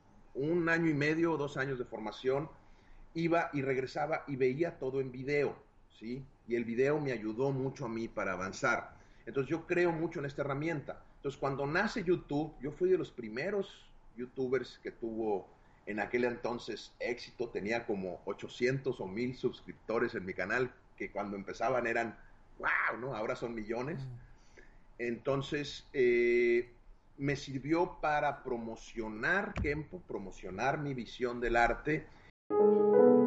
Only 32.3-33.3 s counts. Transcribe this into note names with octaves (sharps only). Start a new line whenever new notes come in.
G#4
G#3 A4
G#4
B4
B3 A4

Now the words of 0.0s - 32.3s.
un año y medio o dos años de formación, iba y regresaba y veía todo en video, ¿sí? Y el video me ayudó mucho a mí para avanzar. Entonces yo creo mucho en esta herramienta. Entonces cuando nace YouTube, yo fui de los primeros youtubers que tuvo en aquel entonces éxito, tenía como 800 o 1000 suscriptores en mi canal, que cuando empezaban eran, wow, ¿no? Ahora son millones. Entonces, eh, me sirvió para promocionar Kempo, promocionar mi visión del arte